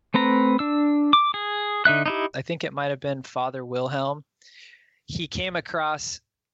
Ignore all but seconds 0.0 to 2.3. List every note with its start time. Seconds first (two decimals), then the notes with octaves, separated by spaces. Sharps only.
0.14 A3 C4 B4 A#5
0.59 D4 E6
1.13 D6
1.34 G#4
1.85 D3 D#4 E5 F#6
2.06 D#4 E4 G4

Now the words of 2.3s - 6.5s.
I think it might have been Father Wilhelm. He came across